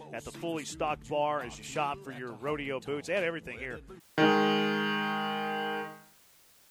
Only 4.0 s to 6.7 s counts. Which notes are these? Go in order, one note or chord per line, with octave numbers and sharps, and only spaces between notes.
D#3 G#3